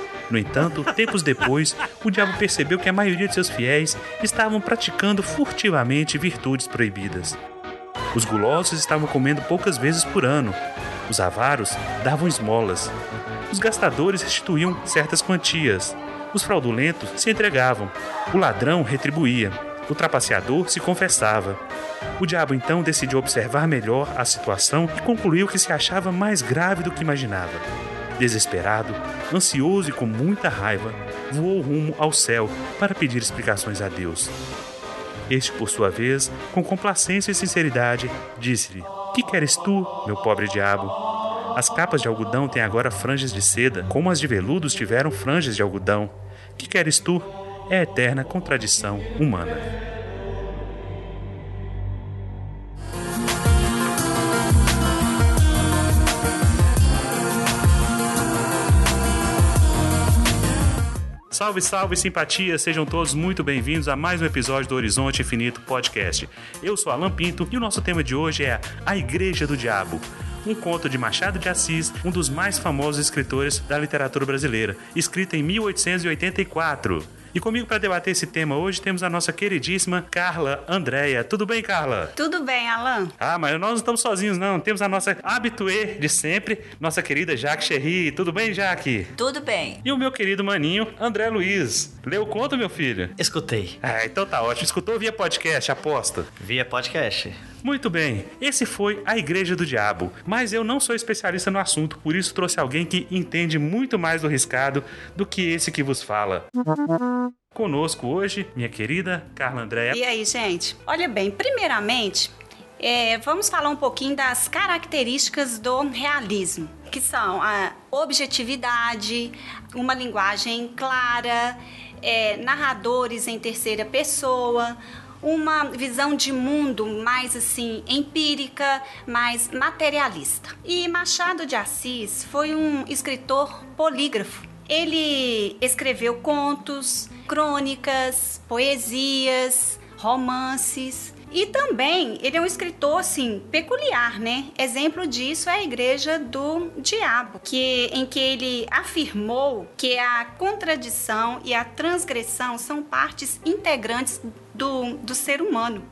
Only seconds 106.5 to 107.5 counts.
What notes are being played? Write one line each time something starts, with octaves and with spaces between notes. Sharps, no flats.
B3
D#3
D4
E3
B3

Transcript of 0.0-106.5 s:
No entanto, tempos depois, o diabo percebeu que a maioria de seus fiéis estavam praticando furtivamente virtudes proibidas. Os gulosos estavam comendo poucas vezes por ano, os avaros davam esmolas. Os gastadores restituíam certas quantias. Os fraudulentos se entregavam. O ladrão retribuía. O trapaceador se confessava. O diabo então decidiu observar melhor a situação e concluiu que se achava mais grave do que imaginava. Desesperado, ansioso e com muita raiva, voou rumo ao céu para pedir explicações a Deus. Este, por sua vez, com complacência e sinceridade, disse-lhe: que queres tu, meu pobre diabo? As capas de algodão têm agora franjas de seda, como as de veludos tiveram franjas de algodão. Que queres tu? É a eterna contradição humana. Salve, salve, simpatia! Sejam todos muito bem-vindos a mais um episódio do Horizonte Infinito Podcast. Eu sou Alan Pinto e o nosso tema de hoje é A Igreja do Diabo. Um conto de Machado de Assis, um dos mais famosos escritores da literatura brasileira, escrita em 1884. E comigo para debater esse tema hoje temos a nossa queridíssima Carla Andréia. Tudo bem, Carla? Tudo bem, Alan. Ah, mas nós não estamos sozinhos, não. Temos a nossa habituê de sempre, nossa querida Jaque Cherry. Tudo bem, Jaque? Tudo bem. E o meu querido maninho, André Luiz. Leu o conto, meu filho? Escutei. Ah, então tá ótimo. Escutou via podcast, aposta? Via podcast. Muito bem, esse foi a Igreja do Diabo, mas eu não sou especialista no assunto, por isso trouxe alguém que entende muito mais do riscado do que esse que vos fala.